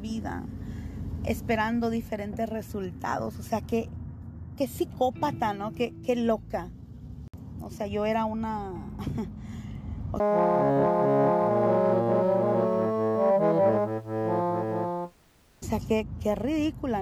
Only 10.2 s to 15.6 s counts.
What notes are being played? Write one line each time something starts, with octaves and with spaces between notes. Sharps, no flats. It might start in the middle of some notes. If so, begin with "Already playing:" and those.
Already playing: G#3
F3
C#3
F3 G#3
C#3
F3
A#2
F#3
A#2
F#3 G#3
A#2 G3
G#3
F#3
A3
A2
A2
G3
E3 G#3
A2 G3
A3
G#3
A2
A2
F3
A2
F3